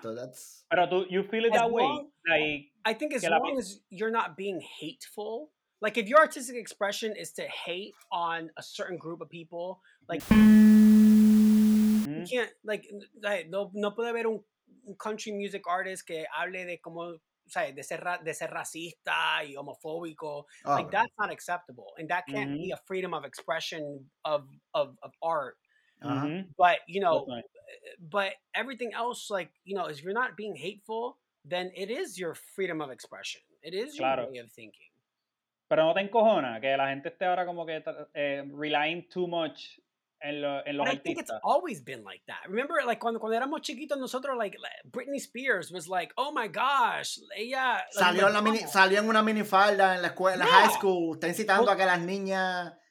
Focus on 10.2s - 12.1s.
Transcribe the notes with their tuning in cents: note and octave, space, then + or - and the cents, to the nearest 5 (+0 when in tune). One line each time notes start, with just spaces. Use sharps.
A3 -45